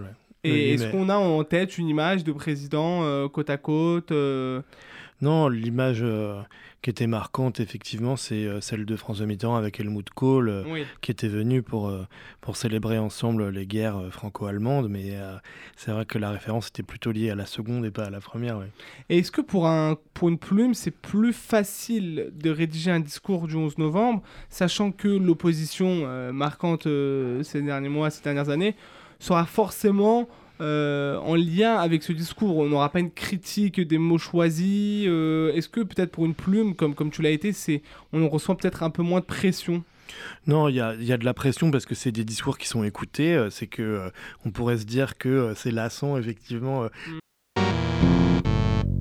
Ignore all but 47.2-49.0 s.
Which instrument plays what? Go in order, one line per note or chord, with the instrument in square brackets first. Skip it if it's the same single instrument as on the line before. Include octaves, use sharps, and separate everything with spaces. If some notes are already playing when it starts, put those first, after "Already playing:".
[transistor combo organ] G2 F#3 A#3
E2 A#2
[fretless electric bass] F1 F2
[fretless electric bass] F#1 [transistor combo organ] A2